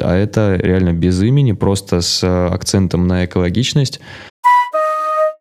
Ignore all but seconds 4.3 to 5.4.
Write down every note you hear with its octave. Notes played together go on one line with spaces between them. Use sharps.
B5
D#5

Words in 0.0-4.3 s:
А это реально без имени, просто с э, акцентом на экологичность.